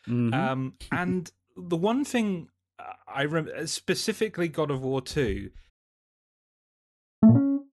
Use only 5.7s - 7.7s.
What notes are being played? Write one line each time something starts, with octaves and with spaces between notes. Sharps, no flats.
A3
A#2
C#4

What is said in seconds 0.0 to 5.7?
Mhm. Um, and the one thing I rem- specifically God of War 2,